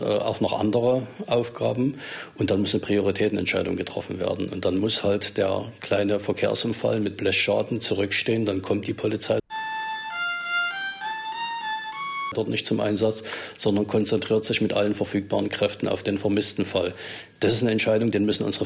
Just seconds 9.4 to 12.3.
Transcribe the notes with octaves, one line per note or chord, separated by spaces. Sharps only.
A5
F5
F5
G5
A5
A#5
A5
C#6